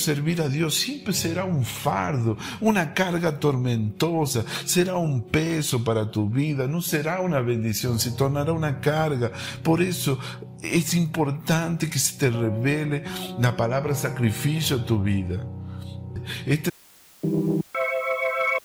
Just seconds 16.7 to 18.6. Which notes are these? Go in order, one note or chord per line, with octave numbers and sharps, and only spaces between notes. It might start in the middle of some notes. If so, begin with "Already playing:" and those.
D#3 E3 G3
C5 E5 C#6